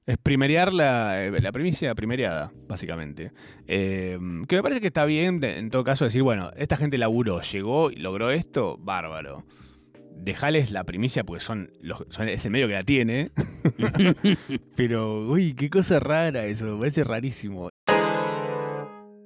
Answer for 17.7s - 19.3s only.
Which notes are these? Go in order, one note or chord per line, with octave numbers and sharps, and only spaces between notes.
D3 E3 G#3 G#4 B4 C5 G#5 A#5